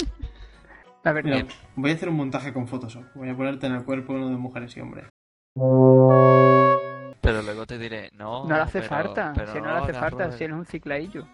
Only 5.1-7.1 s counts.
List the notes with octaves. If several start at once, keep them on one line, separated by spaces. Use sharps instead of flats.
C3
C#5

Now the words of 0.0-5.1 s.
A ver, Mira, voy a hacer un montaje con Photoshop. Voy a ponerte en el cuerpo uno de mujeres y hombres.